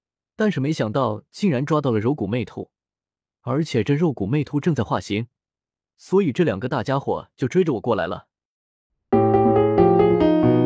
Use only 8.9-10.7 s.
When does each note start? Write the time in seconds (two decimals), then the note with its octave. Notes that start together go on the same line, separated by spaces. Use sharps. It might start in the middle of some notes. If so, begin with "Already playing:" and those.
9.12 A2 G4
9.34 G4
9.45 A2
9.56 G#4
9.78 F3 G4
9.99 G#4
10.10 F3
10.20 D#4
10.43 B2